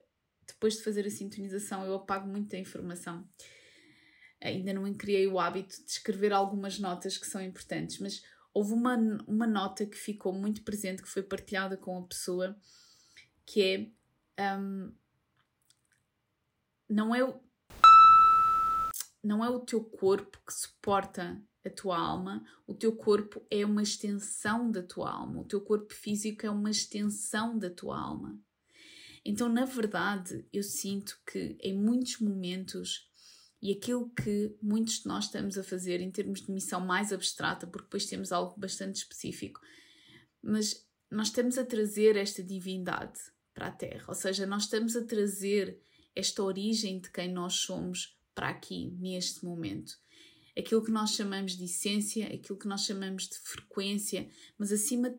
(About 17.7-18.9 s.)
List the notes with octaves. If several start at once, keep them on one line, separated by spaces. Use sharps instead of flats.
E6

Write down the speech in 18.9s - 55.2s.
não é o teu corpo que suporta a tua alma, o teu corpo é uma extensão da tua alma, o teu corpo físico é uma extensão da tua alma. Então, na verdade, eu sinto que em muitos momentos, e aquilo que muitos de nós estamos a fazer em termos de missão mais abstrata, porque depois temos algo bastante específico, mas nós estamos a trazer esta divindade para a Terra, ou seja, nós estamos a trazer esta origem de quem nós somos para aqui, neste momento. Aquilo que nós chamamos de essência, aquilo que nós chamamos de frequência, mas acima de